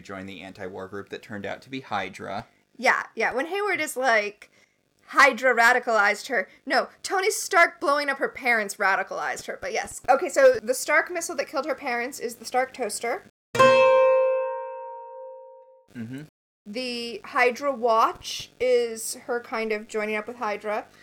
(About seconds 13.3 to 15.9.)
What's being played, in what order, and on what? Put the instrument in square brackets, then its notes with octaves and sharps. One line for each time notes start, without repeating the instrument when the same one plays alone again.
[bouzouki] A#4 C5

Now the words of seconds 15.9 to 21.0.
Mm-hmm. The Hydra watch is her kind of joining up with Hydra.